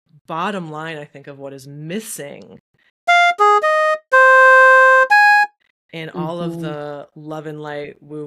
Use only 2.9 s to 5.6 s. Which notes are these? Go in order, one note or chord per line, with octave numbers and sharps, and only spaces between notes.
F5
G#4
D#5
C5
G#5